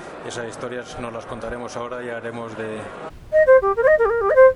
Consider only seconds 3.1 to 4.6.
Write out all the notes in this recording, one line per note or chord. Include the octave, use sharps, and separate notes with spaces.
D#5
C5
G4
A#4
C5
D#5
A#4
G4
A#4
G4
D#5
C5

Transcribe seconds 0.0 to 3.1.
Esas historias nos las contaremos ahora y haremos de